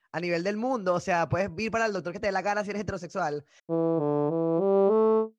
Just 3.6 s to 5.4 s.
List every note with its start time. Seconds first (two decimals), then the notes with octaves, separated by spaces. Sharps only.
3.70 E3
4.00 D3
4.30 E3
4.60 G3
4.90 A3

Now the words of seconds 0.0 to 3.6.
a nivel del mundo, o sea, puedes ir para el doctor que te dé la gana si eres heterosexual.